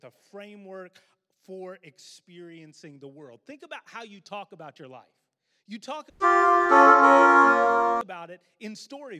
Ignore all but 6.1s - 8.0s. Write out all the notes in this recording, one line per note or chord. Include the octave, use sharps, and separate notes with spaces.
F4 G4
F4
C#4 A4
A4
C#4
A#4
F4
A#3
A#3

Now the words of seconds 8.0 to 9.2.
about it in story